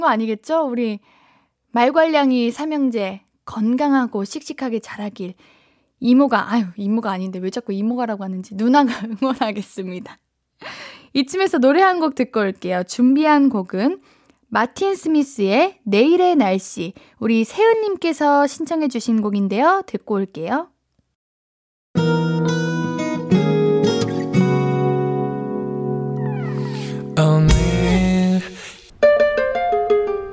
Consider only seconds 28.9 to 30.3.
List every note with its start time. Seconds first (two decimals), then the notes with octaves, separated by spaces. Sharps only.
29.03 D5
29.20 D5
29.37 C5
29.55 F5
29.72 G#4
29.90 G#4
30.07 G4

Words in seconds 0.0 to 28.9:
거 아니겠죠? 우리 말괄량이 삼형제 건강하고 씩씩하게 자라길. 이모가, 아유, 이모가 아닌데 왜 자꾸 이모가라고 하는지 누나가 응원하겠습니다. 이쯤에서 노래 한곡 듣고 올게요. 준비한 곡은 마틴 스미스의 내일의 날씨. 우리 세은님께서 신청해주신 곡인데요. 듣고 올게요.